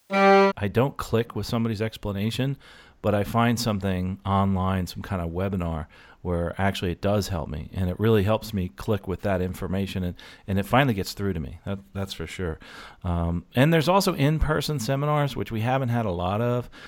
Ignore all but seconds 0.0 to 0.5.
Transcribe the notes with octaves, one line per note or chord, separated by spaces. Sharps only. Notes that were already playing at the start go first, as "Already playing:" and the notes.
G3